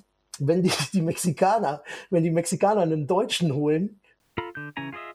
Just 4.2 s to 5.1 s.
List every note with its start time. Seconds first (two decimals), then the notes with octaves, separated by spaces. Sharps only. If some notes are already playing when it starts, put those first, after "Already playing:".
4.38 F4 A4 F5 A#5 B5
4.55 D3 G6
4.77 C#3 E3 C#4 G#5 A#5
4.93 F4 G#4 A4 D#5 E5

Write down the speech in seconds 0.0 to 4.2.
wenn die, die Mexikaner, wenn die Mexikaner einen Deutschen holen,